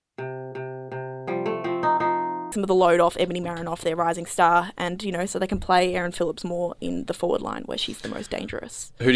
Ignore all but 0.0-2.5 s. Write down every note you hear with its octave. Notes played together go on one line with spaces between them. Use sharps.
C3
C3
C3
F3 G3
A3
F3 C4
D#4
F3 D#4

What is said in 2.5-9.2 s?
some of the load off Ebony Marinoff, their rising star, and you know, so they can play Erin Phillips more in the forward line where she's the most dangerous. Who do